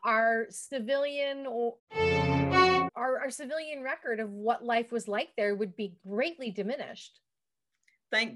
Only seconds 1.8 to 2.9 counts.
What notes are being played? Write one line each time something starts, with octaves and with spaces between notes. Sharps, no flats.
F2 C#3 F3 A4
F#4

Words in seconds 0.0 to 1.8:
our civilian or